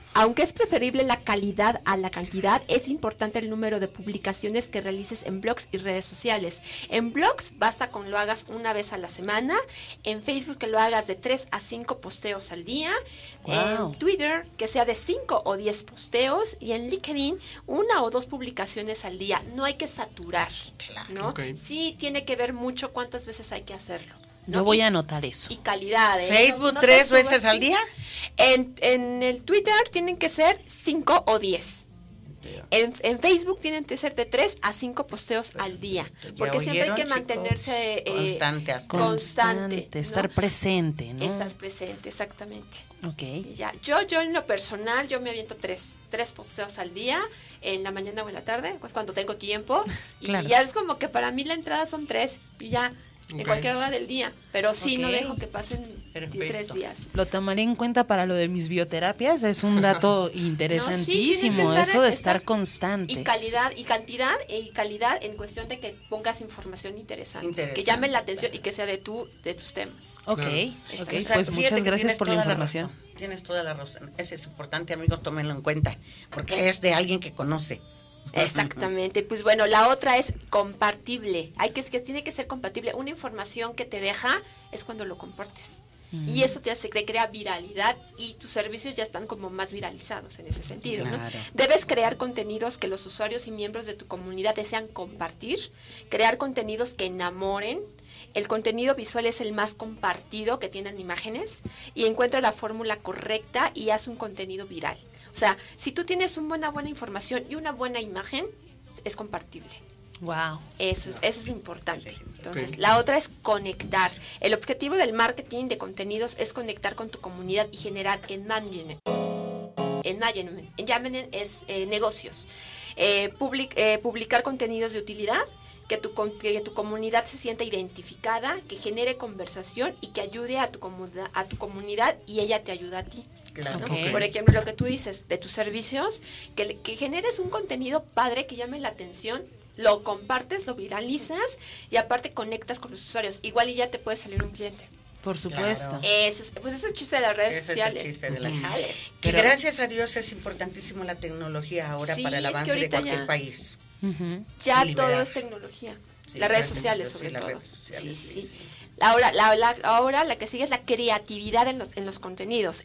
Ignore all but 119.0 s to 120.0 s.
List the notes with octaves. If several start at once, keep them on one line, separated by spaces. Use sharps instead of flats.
G#2 F3 A3 B3 D4 B4
C#3 F3 A3 C4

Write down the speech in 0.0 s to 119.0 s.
Aunque es preferible la calidad a la cantidad, es importante el número de publicaciones que realices en blogs y redes sociales. En blogs basta con lo hagas una vez a la semana, en Facebook que lo hagas de 3 a 5 posteos al día, Wow. en Twitter que sea de 5 o 10 posteos y en LinkedIn una o dos publicaciones al día. No hay que saturar. Sí tiene que ver mucho cuántas veces hay que hacerlo. Yo voy a anotar eso. Y calidad. ¿eh? Facebook No- no tres veces al día. En, en el Twitter tienen que ser 5 o 10. En, en Facebook tienen que ser de 3 a 5 posteos al día. Porque siempre hay que chicos? mantenerse eh, Constante. ¿no? estar presente, ¿no? Estar presente, exactamente. Ok. Y ya, yo, yo en lo personal, yo me aviento tres, tres posteos al día, en la mañana o en la tarde, pues cuando tengo tiempo. Y Claro. ya es como que para mí la entrada son tres, y ya, en Ok. cualquier hora del día. Pero sí, no dejo que pasen tres días. Lo tomaré en cuenta para lo de mis bioterapias. Es un dato interesantísimo. estar- eso de estar- estar constante. Y calidad, y cantidad, y calidad en cuestión de que pongas información interesante, Interesante, que llame la atención y que sea de tu, de tus temas. Ok, Exacto. ok, Exacto, pues fíjate muchas gracias por la información. tienes toda la razón. Eso es importante, amigos, tómenlo en cuenta. Porque es de alguien que conoce. Exactamente, pues bueno, la otra es compartible. Hay que, que tiene que ser compatible. Una información que te deja es cuando lo compartes. Mm. Y eso te hace que crea viralidad y tus servicios ya están como más viralizados en ese sentido. ¿no? Debes crear contenidos que los usuarios y miembros de tu comunidad desean compartir, crear contenidos que enamoren. El contenido visual es el más compartido que tienen imágenes y encuentra la fórmula correcta y haz un contenido viral. O sea, si tú tienes una buena, buena información y una buena imagen, es compartible. Wow. Eso, es- eso es lo importante. Entonces, la otra es conectar. El objetivo del marketing de contenidos es conectar con tu comunidad y generar engagement.